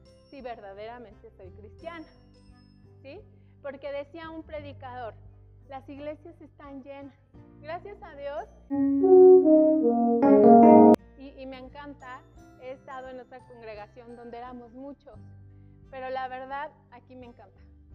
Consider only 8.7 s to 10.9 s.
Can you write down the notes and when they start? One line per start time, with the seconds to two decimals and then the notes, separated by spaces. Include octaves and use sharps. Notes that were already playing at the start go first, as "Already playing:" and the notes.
Already playing: C#4
9.02 F#4
9.43 D#4
9.82 A#3
10.22 G#3 C#4
10.44 A#3
10.63 G#2 D#4